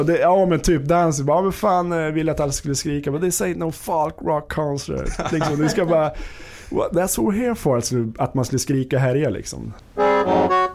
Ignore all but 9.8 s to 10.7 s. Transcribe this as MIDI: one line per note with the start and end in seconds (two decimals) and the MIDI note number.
9.98 10.21 55
9.98 10.21 60
9.98 10.21 68
10.24 10.46 41
10.24 10.46 44
10.24 10.46 54
10.50 10.65 66
10.50 10.65 73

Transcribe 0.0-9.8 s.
Det, ja, men typ Danzig bara, ja, men fan eh, ville att alla skulle skrika. Men this ain't no folk rock concert. Liksom, det ska bara... "What- That's what we're here for. Alltså, att man skulle skrika och härja liksom.